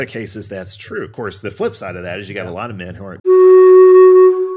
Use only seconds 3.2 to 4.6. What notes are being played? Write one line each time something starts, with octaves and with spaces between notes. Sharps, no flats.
F#4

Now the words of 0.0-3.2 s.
of cases, that's true. Of course, the flip side of that is you got a lot of men who aren't